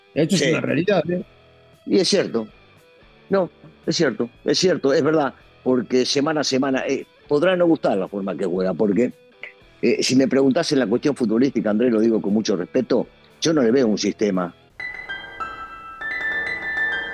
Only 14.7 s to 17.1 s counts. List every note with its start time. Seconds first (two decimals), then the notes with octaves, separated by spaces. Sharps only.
14.80 B6
14.94 B6
15.09 G6
15.40 E6
16.01 A6
16.11 B6
16.21 A6
16.32 A6
16.47 B6
16.62 A6
16.77 A6
16.92 G6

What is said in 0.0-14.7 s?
Esto es una realidad. ¿eh? Y es cierto. No, es cierto, es cierto, es verdad, porque semana a semana eh, podrá no gustar la forma que juega, porque eh, si me preguntas en la cuestión futbolística, Andrés, lo digo con mucho respeto, yo no le veo un sistema,